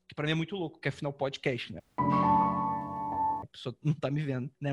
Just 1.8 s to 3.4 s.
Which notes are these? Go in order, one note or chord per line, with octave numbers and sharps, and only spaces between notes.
C#3 F#3 A3 D4 B5
C#6
A5
B5
C#6
A5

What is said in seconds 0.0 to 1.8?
Que pra mim é muito louco, que afinal podcast, né?